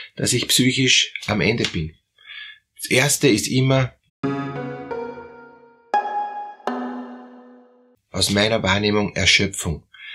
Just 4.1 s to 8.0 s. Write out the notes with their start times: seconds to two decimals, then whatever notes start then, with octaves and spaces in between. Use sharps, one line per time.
4.23 C#3
4.56 B3
4.91 A#4
5.94 G#5
6.67 B3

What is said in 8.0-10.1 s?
aus meiner Wahrnehmung Erschöpfung